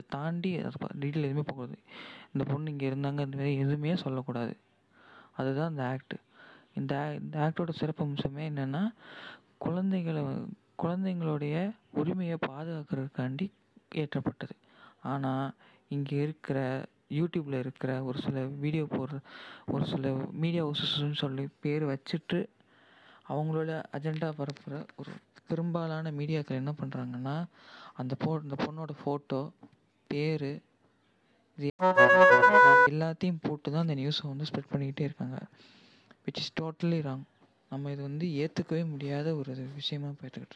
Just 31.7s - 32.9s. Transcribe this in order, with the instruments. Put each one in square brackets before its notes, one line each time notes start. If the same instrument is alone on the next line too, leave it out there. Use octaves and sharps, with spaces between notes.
[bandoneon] F#3
B2 C#5
C#5
F#3
C#5
B2 B4
B4
G#3
B4
C#3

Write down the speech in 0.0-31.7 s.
தாண்டி டீட்டெயில் எதுவுமே போகக்கூடாது. இந்த பொண்ணு இங்கே இருந்தாங்க இந்த மாதிரி எதுவுமே சொல்லக்கூடாது. அதுதான் இந்த ஆக்ட் இந்த இந்த ஆக்டோட சிறப்பு அம்சமே என்னென்னா குழந்தைகளை குழந்தைங்களுடைய உரிமையை பாதுகாக்கிறதுக்காண்டி ஏற்றப்பட்டது. ஆனால் இங்கே இருக்கிற யூடியூப்பில் இருக்கிற ஒரு சில வீடியோ போடுற ஒரு சில மீடியா ஹவுசஸ்ன்னு சொல்லி பேர் வச்சுட்டு அவங்களோட அஜெண்டா பரப்புகிற ஒரு பெரும்பாலான மீடியாக்கள் என்ன பண்ணுறாங்கன்னா அந்த போ அந்த பொண்ணோட ஃபோட்டோ பேர் இது